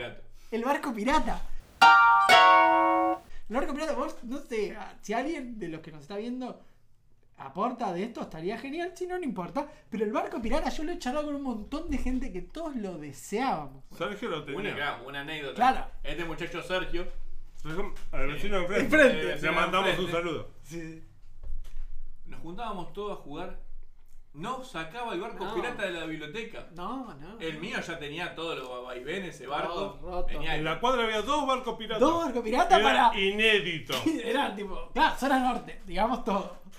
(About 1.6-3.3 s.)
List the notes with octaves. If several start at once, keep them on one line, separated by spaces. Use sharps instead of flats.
G5 A#5 D6 F6
E4 A#4 C#5 F#5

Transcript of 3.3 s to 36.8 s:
El barco pirata, vos, no sé, si alguien de los que nos está viendo aporta de esto, estaría genial. Si no, no importa. Pero el barco pirata yo lo he charlado con un montón de gente que todos lo deseábamos. Sergio lo Una, tenía. claro, una anécdota. Claro. Este muchacho Sergio Al vecino de enfrente. Le mandamos un saludo. nos juntábamos todos a jugar. No sacaba el barco No. pirata de la biblioteca. No, no. El mío ya tenía todos los vaivenes, ese barco. Todo roto. Venía En la cuadra había dos barcos piratas. Dos barcos piratas Era para- inédito. Era tipo, claro, zona norte, digamos todo.